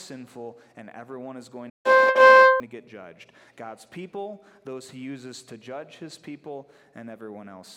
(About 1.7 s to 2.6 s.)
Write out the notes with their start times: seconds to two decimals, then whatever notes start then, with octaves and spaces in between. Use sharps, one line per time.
1.87 C5
2.18 C5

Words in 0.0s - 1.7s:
sinful and everyone is going